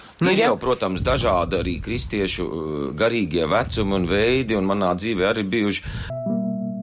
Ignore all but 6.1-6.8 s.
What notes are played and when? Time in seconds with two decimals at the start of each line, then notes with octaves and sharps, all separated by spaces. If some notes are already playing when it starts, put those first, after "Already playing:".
Already playing: B2 E5
6.26 G3 A#3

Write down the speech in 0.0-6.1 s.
Nu, ir jau, protams, dažādi arī kristiešu uh, garīgie vecumi un veidi, un manā dzīvē arī bijuši